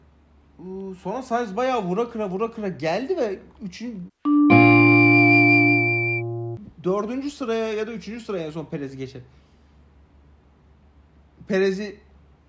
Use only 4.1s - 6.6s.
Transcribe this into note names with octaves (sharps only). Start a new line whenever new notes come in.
D4
A#2 F4 D7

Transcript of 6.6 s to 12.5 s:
4. sıraya ya da 3. sıraya en son Perez'i geçer. Perez'i